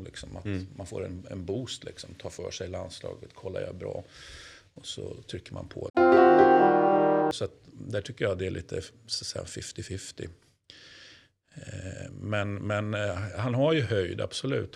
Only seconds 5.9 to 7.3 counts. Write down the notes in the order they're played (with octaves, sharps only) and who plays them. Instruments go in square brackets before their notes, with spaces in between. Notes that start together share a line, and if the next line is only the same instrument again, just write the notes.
[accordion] C4 [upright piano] F4
[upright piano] G4
F#4
[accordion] D#3
[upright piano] G4
[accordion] G3 [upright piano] F#4
[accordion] D#3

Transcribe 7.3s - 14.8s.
Så att, där tycker jag det är lite 50-50. Men, men eh, han har ju höjd, absolut.